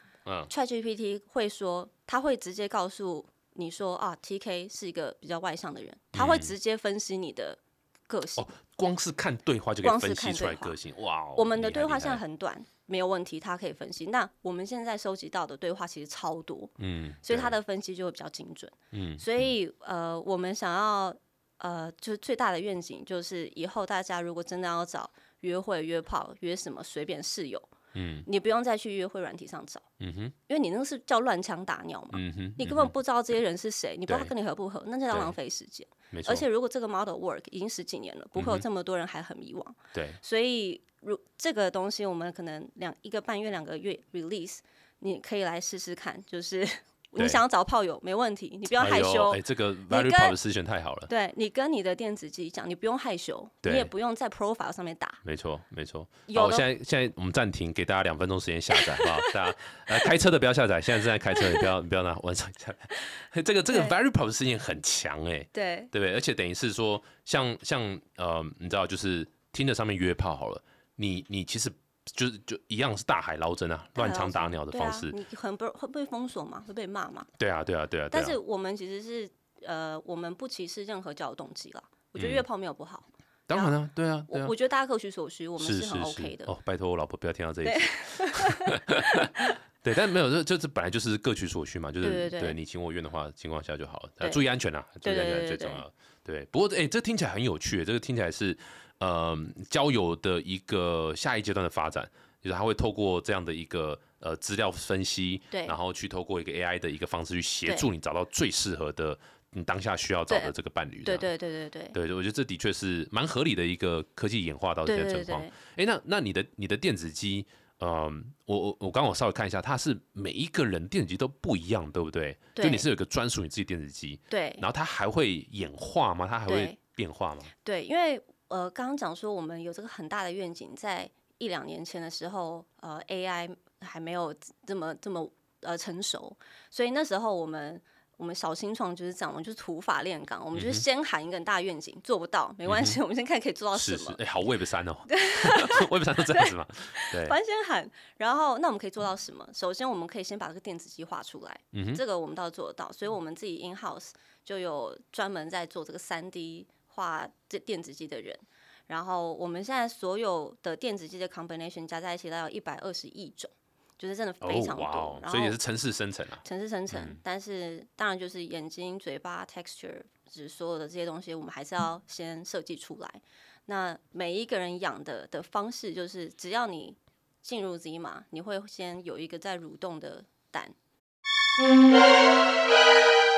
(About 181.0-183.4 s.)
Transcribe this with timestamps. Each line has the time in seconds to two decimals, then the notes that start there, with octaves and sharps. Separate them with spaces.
181.23 C#6 A6
181.57 C4
181.88 A#4 C5 C#5 F#5 C6 F6
182.21 E5
182.64 A#4 D#5 G5 G#5 B5 F#6
183.03 G5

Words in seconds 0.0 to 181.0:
嗯，ChatGPT 会说，他会直接告诉你说啊，TK 是一个比较外向的人，他会直接分析你的 个性。嗯哦，光是看对话就可以分析出来个性，哇哦！我们的对话现在很短，没有问题，他可以分析。那我们现在收集到的对话其实超多，嗯，所以他的分析就会比较精准。嗯所以呃，我们想要呃，就是最大的愿景就是以后大家如果真的要找约会、约炮、约什么随便室友，嗯。你不用再去约会软体上找，嗯哼。因为你那个是叫乱枪打鸟嘛，嗯哼，你根本不知道这些人是谁，你不知道他跟你合不合，那就要浪费时间。而且如果这个 model work 已经十几年了，不嗯会有这么多人还很迷惘。对，所以如这个东西，我们可能两一个半月、两个月 release，你可以来试试看。就是对你想要找炮友没问题，你不要害羞。哎，这个 value proposition 太好了，对你跟你的电子机讲，你不用害羞，你也不用在 profile 上面打。没错没错。好，我现在现在我们暂停，给大家两分钟时间下载，好 不好？大家呃开车的不要下载，现在正在开车，你不要 你不要拿晚上下载。这个这个 value proposition 很强哎，对对不对？而且等于是说，像像呃，你知道，就是听着上面约炮好了，你你其实就是就一样是大海捞针啊，乱枪打鸟的方式。，你很不会被封锁嘛，会被骂嘛。对啊，对啊，对啊。但是我们其实是呃，我们不歧视任何交友动机啦。我觉得嗯约炮没有不好，当然啊，对啊，对啊我我，觉得大家各取所需，我们是很是 OK 的。哦，拜托我老婆不要听到这一集。对，但没有，这这这本来就是各取所需嘛，就是对对对你情我愿的话情况下就好了，注意安全啊，注意安全对对对对最重要。对，不过哎、这听起来很有趣，这个听起来是呃交友的一个下一阶段的发展，就是他会透过这样的一个呃资料分析，对然后去透过一个 AI 的一个方式去协助你找到最适合的 你当下需要找的这个伴侣。对对对对对对，我觉得这的确是蛮合理的一个科技演化到现对对在情况。对，哎，那那你的你的电子机，嗯，我我我刚刚我稍微看一下，它是每一个人电子机都不一样，对不对？对就你是有一个专属你自己电子机，对然后它还会演化吗？它还会变化吗？对，因为呃，刚刚讲说我们有这个很大的愿景，在一两年前的时候，呃，AI 还没有 这么这么呃成熟，所以那时候我们。我们小新创就是这样，我们就是土法炼钢，我们嗯就是先喊一个很大的愿景，做不到没关系，我们先看可以做到什么。是是，哎，好 Web 三哦，Web 三都这样子吗？对， 反正先喊，然后那我们可以做到什么？首先，我们可以先把这个电子机画出来，嗯这个我们倒是做得到，所以我们自己 in house 就有专门在做这个三 D 画这电子机的人。然后我们现在所有的电子机的 combination 加在一起，大概有一百二十亿种，就是真的非常多。所以也是城市生成啊。城市生成，但是当然就是眼睛、嘴巴、texture，就是所有的这些东西，我们还是要先设计出来。那每一个人养的的方式，就是只要你 进入 Zima，你会先有一个在蠕动的蛋，